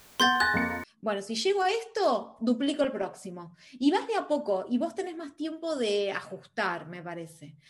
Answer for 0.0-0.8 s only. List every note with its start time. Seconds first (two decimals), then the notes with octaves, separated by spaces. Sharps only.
0.20 B3 F#5 C6 G6 A6
0.40 G#5 F#6 A6 A#6
0.54 F2 A#3 C#7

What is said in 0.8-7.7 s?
Bueno, si llego a esto, duplico el próximo. Y vas de a poco y vos tenés más tiempo de ajustar, me parece.